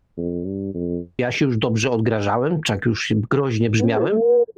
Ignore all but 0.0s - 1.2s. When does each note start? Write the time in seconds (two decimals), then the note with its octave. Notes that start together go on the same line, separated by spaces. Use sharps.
0.17 F2
0.45 G2
0.74 F2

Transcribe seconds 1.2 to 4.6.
ja się już dobrze odgrażałem? Czy jak już groźnie brzmiałem?